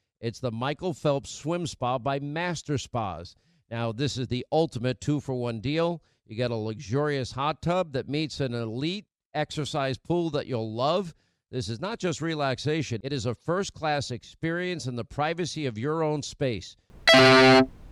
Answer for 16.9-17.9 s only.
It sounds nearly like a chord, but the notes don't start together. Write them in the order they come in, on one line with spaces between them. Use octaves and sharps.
E5 C4 G4